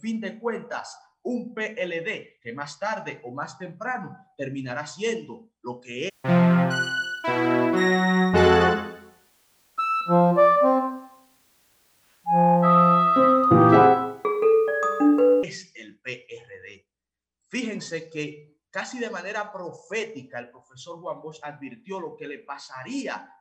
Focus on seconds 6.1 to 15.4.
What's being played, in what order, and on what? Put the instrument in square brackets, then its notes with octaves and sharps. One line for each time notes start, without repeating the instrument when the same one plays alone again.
[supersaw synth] C3 F3
F#6
B2 E4
F#3 A#6
F2 G#3 F#4 A4 F#6 A6
[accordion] E6
F3
D5
C4
[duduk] F3 [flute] G#5
[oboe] E5 [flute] D#6
[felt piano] C4
[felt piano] A#2 E3 [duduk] G4
[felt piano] C4 F#5 B5 [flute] G#4 [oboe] E5
[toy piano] G#4
A4
D5
D#6
D4
B4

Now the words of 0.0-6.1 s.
fin de cuentas, un PLD que más tarde o más temprano terminará siendo lo que